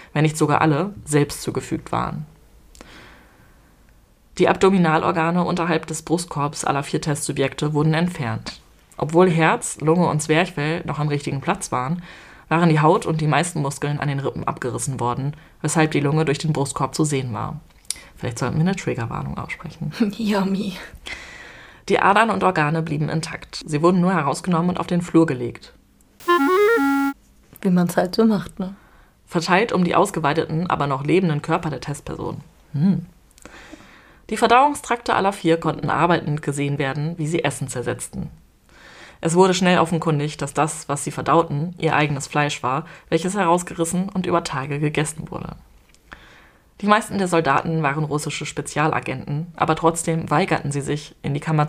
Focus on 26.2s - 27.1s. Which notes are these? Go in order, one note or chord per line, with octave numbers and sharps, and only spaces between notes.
F4
C#4
F#4
G#4
A#4
C#4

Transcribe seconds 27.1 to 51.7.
Wie man es halt so macht, ne? Verteilt um die ausgeweiteten, aber noch lebenden Körper der Testperson. Hm. Die Verdauungstrakte aller vier konnten arbeitend gesehen werden, wie sie Essen zersetzten. Es wurde schnell offenkundig, dass das, was sie verdauten, ihr eigenes Fleisch war, welches herausgerissen und über Tage gegessen wurde. Die meisten der Soldaten waren russische Spezialagenten, aber trotzdem weigerten sie sich, in die Kammer